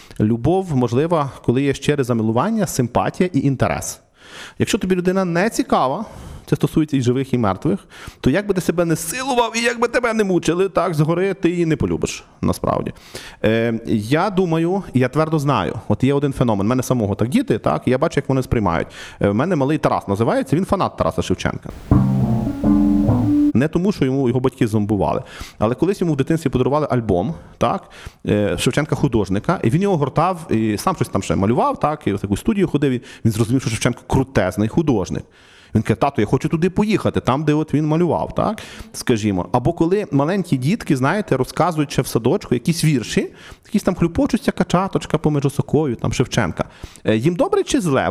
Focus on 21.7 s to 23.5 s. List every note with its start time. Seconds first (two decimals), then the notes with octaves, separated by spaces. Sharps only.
21.91 C3 G3 A#3 C#4
22.20 B1 A#2 A3
22.46 C#4
22.63 F#1 G#3 A#3 D4
23.07 A1 A2 B3 C#4
23.23 D4